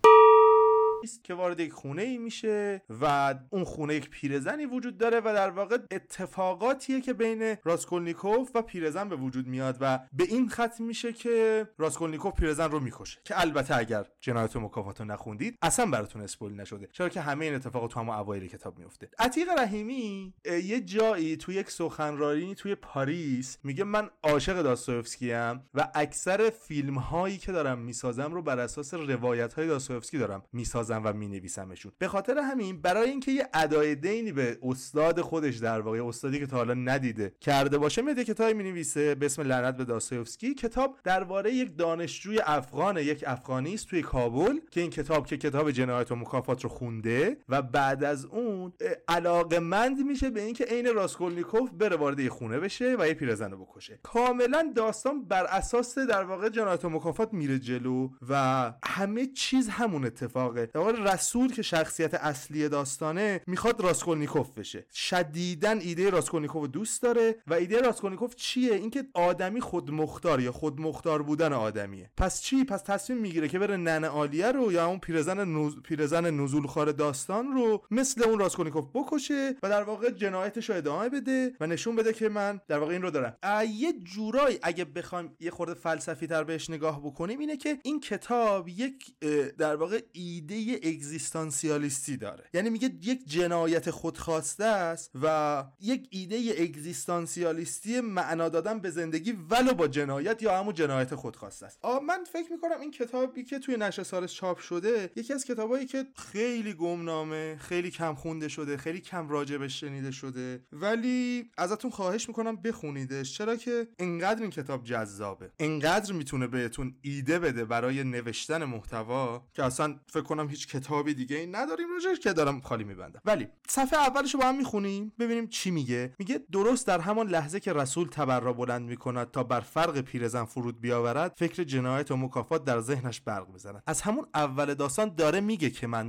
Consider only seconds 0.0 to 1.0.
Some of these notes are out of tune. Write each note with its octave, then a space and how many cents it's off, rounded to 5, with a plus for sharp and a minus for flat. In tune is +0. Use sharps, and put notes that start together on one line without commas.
A4 +0 A#5 +35 D6 +0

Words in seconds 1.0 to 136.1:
است که وارد یک خونه ای میشه و اون خونه یک پیرزنی وجود داره و در واقع اتفاقاتیه که بین راسکولنیکوف و پیرزن به وجود میاد و به این ختم میشه که راسکولنیکوف پیرزن رو می‌کشه. که البته اگر جنایت و مکافات رو نخوندید اصلا براتون spoil نشده. چرا که همه این اتفاقات تو همون اوایل کتاب میفته عتیق رحیمی یه جایی تو یک سخنرانی توی پاریس میگه من عاشق داستایوفسکی ام و اکثر فیلم هایی که دارم می‌سازم رو بر اساس روایت های داستایوفسکی دارم می‌سازم و مینویسمشون. به خاطر همین برای اینکه یه ادای دینی به استاد خودش در واقع استادی که تا حالا ندیده کرده باشه میاد کتابی می‌نویسه به اسم لعنت به داستایوفسکی کتاب درباره یک دانشجوی افغان یک افغانیست توی کابل که این کتاب که کتاب جنایت و مکافات رو خونده و بعد از اون علاقه مند میشه به اینکه عین راسکولنیکوف بره وارد خونه بشه و یه پیرزن رو بکشه. کاملا داستان بر اساس در واقع جنایت و مکافات میره جلو و همه چیز همون اتفاقه. در رسول که شخصیت اصلی داستانه می‌خواد راسکولنیکوف بشه. شدیدا ایده راسکولنیکوف دوست داره و ایده راسکولنیکوف چیه؟ اینکه آدمی خودمختار یا خودمختار بودن آدمیه. پس چی؟ پس تصمیم می‌گیره که بره ننه عالیه رو یا اون پیرزن نوز... پیرزن نزول‌خوار داستان رو مثل اون راسکولنیکوف بکشه و در واقع جنایتش رو ادامه بده و نشون بده که من در واقع این رو دارم. یه جورایی اگه بخوایم یه خورده فلسفی تر بهش نگاه بکنیم اینه که این کتاب یک در واقع ایده اگزیستانسیالیستی داره. یعنی میگه یک جنایت خودخواسته است و یک ایده اگزیستانسیالیستی معنا دادن به زندگی ولو با جنایت یا همون جنایت خودخواسته است. من فکر می‌کنم این کتابی که توی نشر ثالث چاپ شده یکی از کتابایی که خیلی گمنامه خیلی کم خونده شده خیلی کم راجبش شنیده شده ولی ازتون خواهش می‌کنم بخونیدش. چرا که انقدر این کتاب جذابه. انقدر می‌تونه بهتون ایده بده برای نوشتن محتوا که اصلا فکر کنم هیچ کتابی دیگه ای نداریم راجعش که دارم خالی میبندم. ولی صفحه اولش رو با هم می‌خونیم ببینیم چی میگه. میگه درست در همان لحظه که رسول تبر بلند می‌کند تا بر فرق پیرزن فرود بیاورد فکر جنایت و مکافات در ذهنش برق می‌زند. از همون اول داستان داره میگه که من